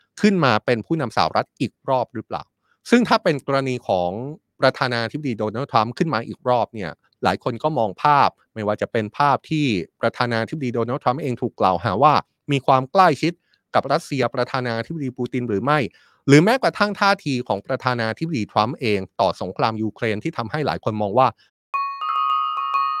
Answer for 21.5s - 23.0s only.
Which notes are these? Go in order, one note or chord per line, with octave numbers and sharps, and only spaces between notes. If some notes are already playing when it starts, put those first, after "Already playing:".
C#6
D#6
E6
D#6
D#6
C#6
C#6